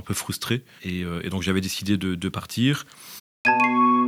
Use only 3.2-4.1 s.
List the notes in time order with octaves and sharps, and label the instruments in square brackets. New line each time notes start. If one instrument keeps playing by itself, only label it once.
[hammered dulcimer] B2 [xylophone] A5 G#6 D#7
[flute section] C#6 [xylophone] C7 D#7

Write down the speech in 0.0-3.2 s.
un peu frustré. Et, euh, et donc j'avais décidé de, de partir